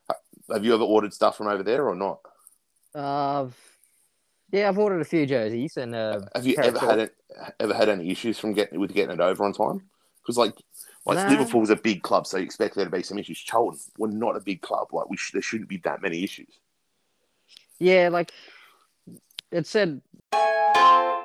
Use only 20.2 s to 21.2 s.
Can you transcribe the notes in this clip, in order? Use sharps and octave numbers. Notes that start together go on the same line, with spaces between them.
A3 G#5
C4 F4 A4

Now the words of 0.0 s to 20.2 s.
Have you ever ordered stuff from over there or not? Uh, yeah, I've ordered a few jerseys and uh, Have you ever had it, ever had any issues from getting with getting it over on time? Because like, like No. Liverpool's a big club, so you expect there to be some issues. Charlton, we're not a big club. Like, we sh- there shouldn't be that many issues. yeah, like it said